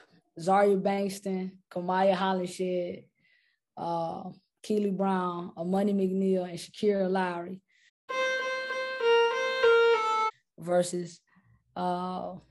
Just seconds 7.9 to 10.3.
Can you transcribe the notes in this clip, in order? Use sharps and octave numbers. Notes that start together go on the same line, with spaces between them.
C5
C5
C5
A#4
C5
A#4
A4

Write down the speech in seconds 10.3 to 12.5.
versus uh,